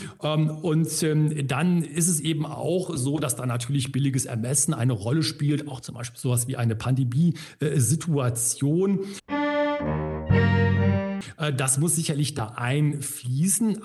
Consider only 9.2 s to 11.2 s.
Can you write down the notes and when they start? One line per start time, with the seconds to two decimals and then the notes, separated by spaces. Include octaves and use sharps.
9.31 D4
9.85 D#2
10.30 G2 C#3 F#3 A#3 A#4
10.79 G3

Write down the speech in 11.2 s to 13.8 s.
Äh, das muss sicherlich da einfließen.